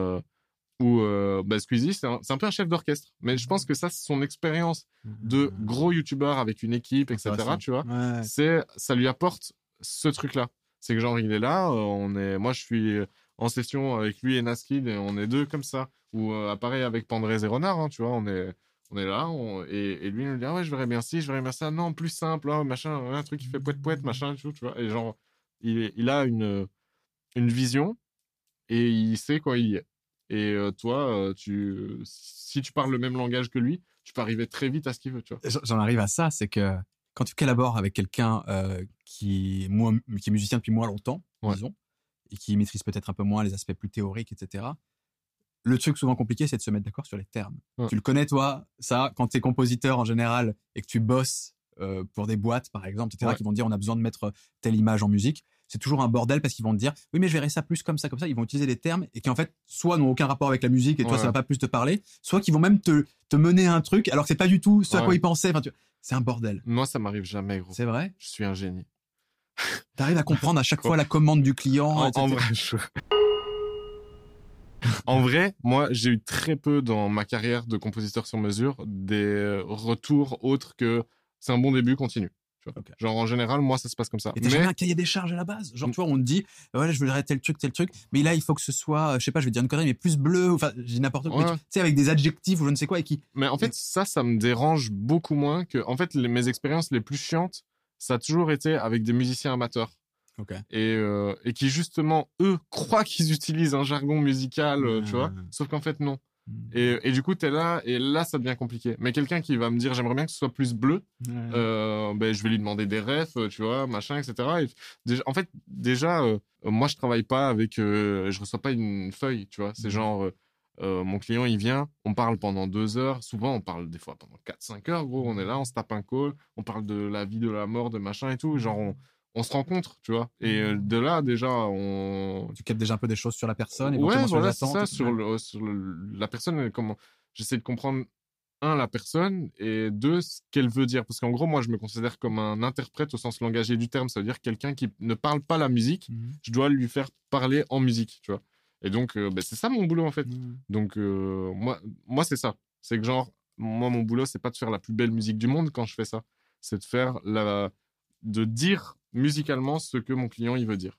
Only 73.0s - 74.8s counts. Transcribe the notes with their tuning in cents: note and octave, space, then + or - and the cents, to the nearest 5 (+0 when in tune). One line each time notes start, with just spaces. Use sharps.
G#4 +10